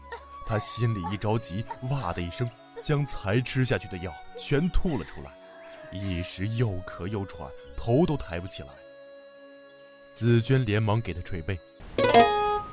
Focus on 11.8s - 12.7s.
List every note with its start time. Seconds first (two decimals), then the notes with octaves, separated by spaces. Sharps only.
11.98 C#5
12.04 B4
12.09 D4
12.14 A#3
12.19 G#4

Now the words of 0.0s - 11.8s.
他心里一着急，哇的一声，将才吃下去的药全吐了出来。一时又咳又喘，头都抬不起来。紫娟连忙给他捶背，